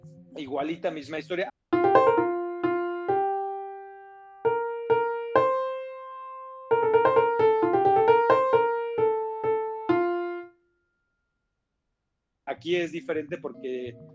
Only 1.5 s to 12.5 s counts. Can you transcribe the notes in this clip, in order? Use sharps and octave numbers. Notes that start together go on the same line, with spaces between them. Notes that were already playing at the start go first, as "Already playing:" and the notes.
F4
G4
C5
A#4
F4
F4
G4
A#4
A#4
C5
A#4
A4
A#4
C5
A#4
A4
F4
G4
G4
A4
A#4
C5
A#4
A4
A4
F4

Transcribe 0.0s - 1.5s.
igualita misma historia.